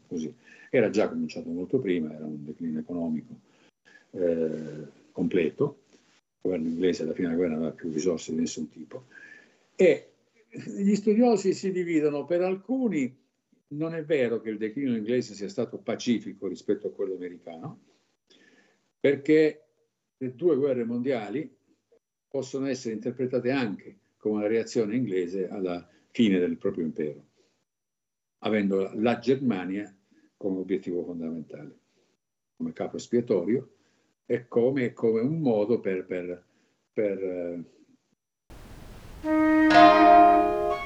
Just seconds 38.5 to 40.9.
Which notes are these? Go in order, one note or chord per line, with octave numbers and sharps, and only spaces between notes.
D#4
G#3 F4
C#6